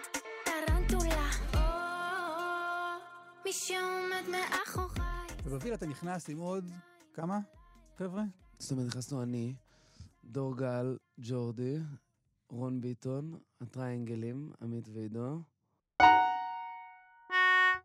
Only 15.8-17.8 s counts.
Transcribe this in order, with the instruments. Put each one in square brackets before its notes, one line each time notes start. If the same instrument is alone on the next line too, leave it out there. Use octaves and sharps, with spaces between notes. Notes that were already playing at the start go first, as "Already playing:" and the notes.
[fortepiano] F#5 A#5
[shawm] F#4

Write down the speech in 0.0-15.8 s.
טרנטולה. או, מי שעומד מאחוריי. ובווילה אתה נכנס עם עוד... כמה? חבר'ה? זאת אומרת, נכנסנו אני, דור גל, ג'ורדי, רון ביטון, הטריינגלים, עמית ועידו,